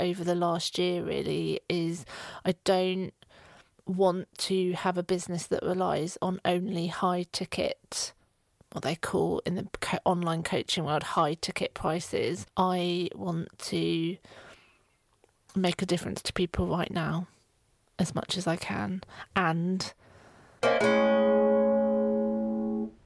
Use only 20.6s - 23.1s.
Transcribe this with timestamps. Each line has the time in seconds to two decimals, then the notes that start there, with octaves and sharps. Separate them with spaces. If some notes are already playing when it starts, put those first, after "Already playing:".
20.63 A#3 C#4 C5 D#5 E5
20.80 A2 G#3 C#4